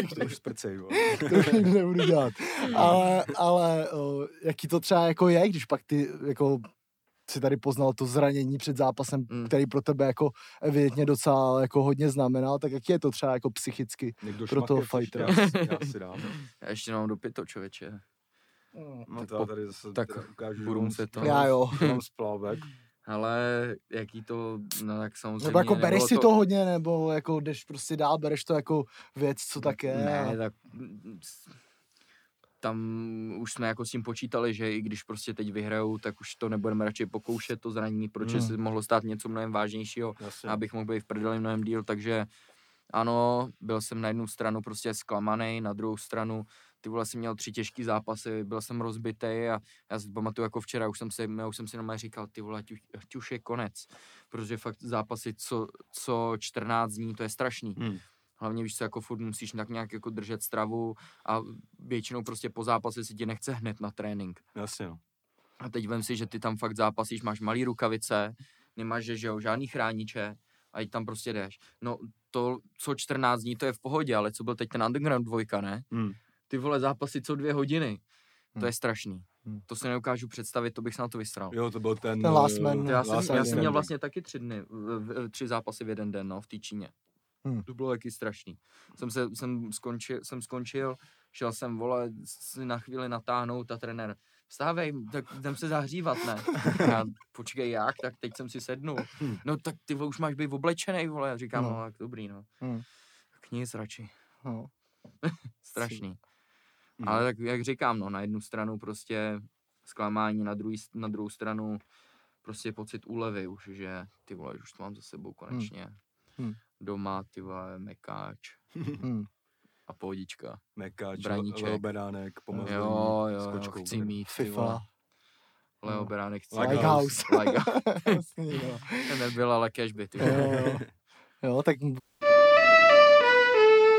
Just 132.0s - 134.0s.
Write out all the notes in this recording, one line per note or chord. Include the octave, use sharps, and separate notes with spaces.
D5
E5
D5
B4
A4